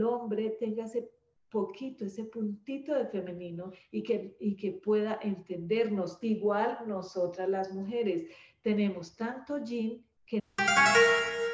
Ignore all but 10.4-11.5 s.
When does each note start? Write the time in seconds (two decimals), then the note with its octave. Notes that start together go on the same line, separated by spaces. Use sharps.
10.59 G4
10.68 F5
10.77 C#4
10.86 E5
10.95 A#4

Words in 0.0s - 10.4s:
hombre tenga ese poquito, ese puntito de femenino y que, y que pueda entendernos. Igual nosotras las mujeres tenemos tanto yin que